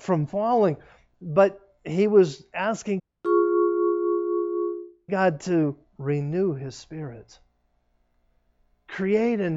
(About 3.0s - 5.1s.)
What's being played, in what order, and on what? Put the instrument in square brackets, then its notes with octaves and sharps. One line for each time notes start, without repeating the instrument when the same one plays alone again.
[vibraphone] F4 G#4 C#6